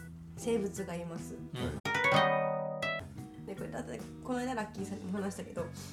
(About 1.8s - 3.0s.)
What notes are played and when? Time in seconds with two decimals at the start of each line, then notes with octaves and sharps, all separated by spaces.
1.85 A#4
1.94 B4
2.04 C#5
2.12 D#3 G3 B3 D#4 D#5
2.82 E5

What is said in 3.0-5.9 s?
ん。でこれだってこの間ラッキーさんにも話したけど、